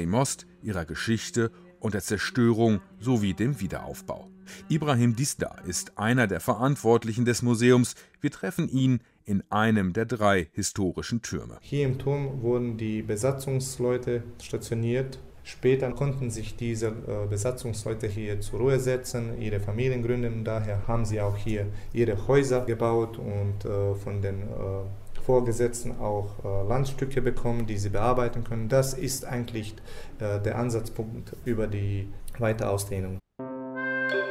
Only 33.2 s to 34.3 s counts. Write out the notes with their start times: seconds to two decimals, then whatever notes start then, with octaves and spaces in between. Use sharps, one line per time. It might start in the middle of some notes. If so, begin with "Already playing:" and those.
33.39 C3
33.75 C5
34.09 G4 D5 G6